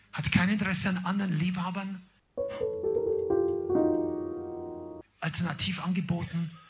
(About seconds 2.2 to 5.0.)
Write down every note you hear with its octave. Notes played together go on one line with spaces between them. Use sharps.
B4 C#5
A4 B4
G4 A4
A#4
G4 A4
F4 G4
F#4
D#4 F4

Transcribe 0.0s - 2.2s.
hat kein Interesse an anderen Liebhabern,